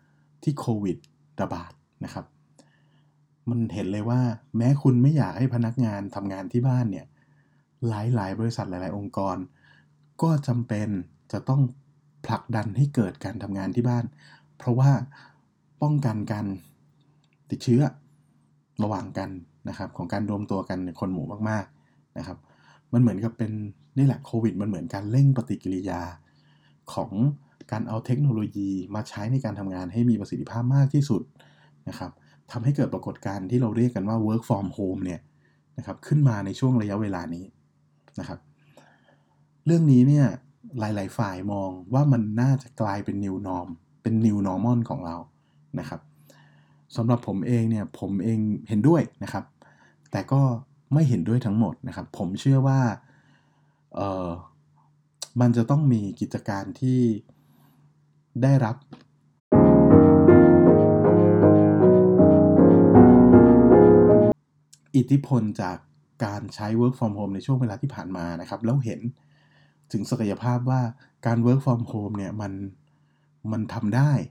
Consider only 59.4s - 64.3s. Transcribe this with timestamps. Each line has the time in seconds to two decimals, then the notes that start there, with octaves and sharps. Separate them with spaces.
59.52 D#2 C#3 F3 G#3
59.90 F#2 D#3 A#3
60.28 F2 D#3 A#3 F4
60.66 G#2 D#3 A#3 D#4
61.04 G#2 F3 G#3
61.42 G#2 D#3 G#3
61.80 B2 F#3 B3 D#4 F#4
62.18 F#2 D#3 G#3 D#4
62.56 G#2 F3 A#3 C#4 G#4
62.94 C#2 B2 F#3 B3 F#4
63.32 C#2 B2 A#3 F4 G#4
63.70 G#2 F3 B3 F4 G#4
64.08 A#2 G#3 D#4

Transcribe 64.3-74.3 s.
อิทธิพลจาก การใช้ work from home ในช่วงเวลาที่ผ่านมานะครับ แล้วเห็น ถึงศักยภาพว่า การ work from home เนี่ยมัน มันทำได้